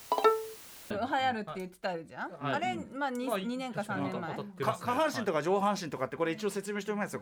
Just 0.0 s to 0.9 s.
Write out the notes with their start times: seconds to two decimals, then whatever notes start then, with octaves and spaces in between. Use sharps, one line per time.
0.12 B5
0.18 G5
0.24 A4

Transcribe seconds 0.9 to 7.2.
流行るって言ってたじゃん、はい。あれまあ 2, まあ二年か3年前。下半身とか上半身とかってこれ一応説明しておきますよ。